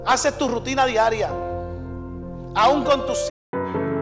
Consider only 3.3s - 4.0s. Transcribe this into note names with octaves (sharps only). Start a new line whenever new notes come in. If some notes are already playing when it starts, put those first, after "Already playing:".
F#2 B4
C#3 E3 A3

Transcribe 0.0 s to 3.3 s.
haces tu rutina diaria. aún con tus